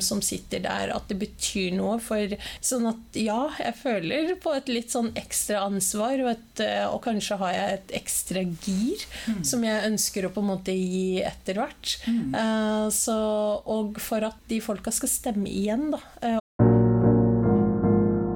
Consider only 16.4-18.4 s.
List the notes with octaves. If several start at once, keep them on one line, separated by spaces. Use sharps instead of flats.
A#1 A#2 F#3
A#1 A#2 F#3
G#1 G#2 F3 A#3 F4
G#1 G#2 F3 A#3 F4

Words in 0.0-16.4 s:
som sitter der. At det betyr noe for Sånn at ja, jeg føler på et litt sånn ekstra ansvar, og, et, eh, og kanskje har jeg et ekstra gir mm. som jeg ønsker å på en måte gi etter hvert. Mm. Uh, så, og for at de folka skal stemme igjen, da, uh,